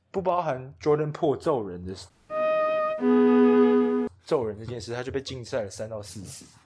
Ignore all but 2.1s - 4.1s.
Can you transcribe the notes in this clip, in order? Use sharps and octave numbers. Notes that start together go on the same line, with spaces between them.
D#5
B3 G#4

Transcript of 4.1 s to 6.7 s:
揍人这件事，他就被禁赛了三到四次。